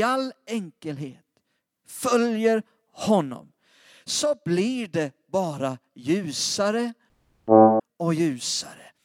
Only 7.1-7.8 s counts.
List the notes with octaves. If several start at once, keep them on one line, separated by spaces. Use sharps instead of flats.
A2